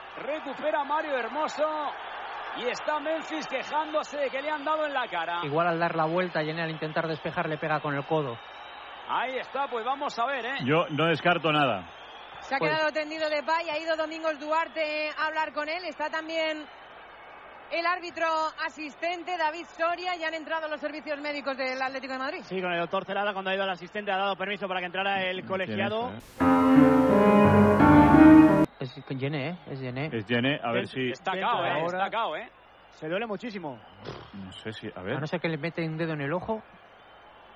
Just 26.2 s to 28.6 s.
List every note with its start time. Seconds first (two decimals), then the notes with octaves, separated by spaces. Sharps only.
26.40 F2 C4
26.75 D3
27.10 G3 G#3
27.44 G1
27.79 D#2 D4
28.13 D#3 D#4
28.48 G3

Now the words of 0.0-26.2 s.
Recupera Mario Hermoso. Y está Memphis quejándose de que le han dado en la cara. Igual al dar la vuelta, Jenny al intentar despejar le pega con el codo. Ahí está, pues vamos a ver, ¿eh? Yo no descarto nada. Se ha Pues- quedado tendido de pay, ha ido Domingos Duarte a hablar con él. Está también el árbitro asistente, David Soria, y han entrado los servicios médicos del Atlético de Madrid. Sí, con el doctor Celada, cuando ha ido al asistente, ha dado permiso para que entrara el colegiado.